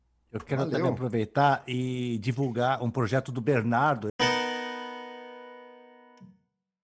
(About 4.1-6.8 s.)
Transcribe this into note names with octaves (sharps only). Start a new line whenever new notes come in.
B3 D#4 A#4 F#5 A5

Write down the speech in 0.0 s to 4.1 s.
Eu quero Valeu. também aproveitar e divulgar um projeto do Bernardo.